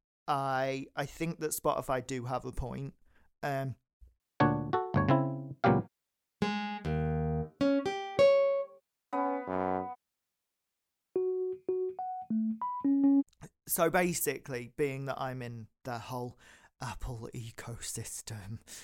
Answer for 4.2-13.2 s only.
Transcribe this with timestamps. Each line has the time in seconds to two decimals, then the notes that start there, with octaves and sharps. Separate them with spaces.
4.40 D2 A#2 D4 C#5 F#5
4.73 F#4 A4
4.94 G1 D2 C#5
5.09 C#3 C4 E4
5.64 C#2 A#2 F#3 B3 G4 F5
6.42 G#3
6.85 D#2
7.61 C#4
7.86 G4
8.19 C#5
9.13 B3 C#4
9.47 F#2
11.16 F#4
11.69 F#4
11.99 F#5
12.30 A3
12.62 B5
12.85 C#4
13.03 C#4